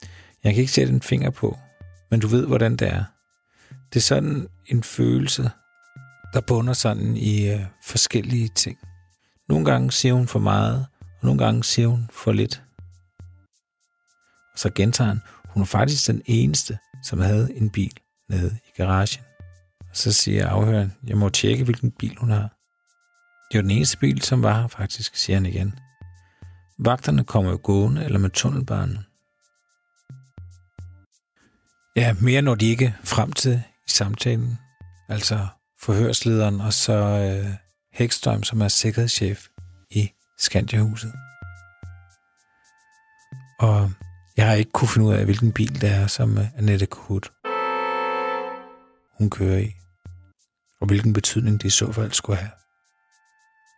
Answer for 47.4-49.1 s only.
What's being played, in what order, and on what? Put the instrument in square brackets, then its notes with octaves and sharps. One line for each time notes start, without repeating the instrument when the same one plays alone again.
[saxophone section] F#3 B3 C4 A4